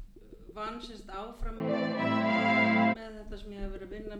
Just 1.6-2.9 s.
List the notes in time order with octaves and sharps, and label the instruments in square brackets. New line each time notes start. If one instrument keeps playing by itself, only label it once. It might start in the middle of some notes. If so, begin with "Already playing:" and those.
Already playing: [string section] A2 E3 A3 C4
D5
A2 G3 C4 E4 E5
F5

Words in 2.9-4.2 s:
með þetta sem ég hef verið að vinna